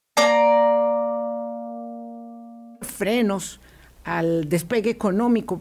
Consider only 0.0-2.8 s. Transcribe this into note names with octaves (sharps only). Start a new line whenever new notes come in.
A#3 D5 A#5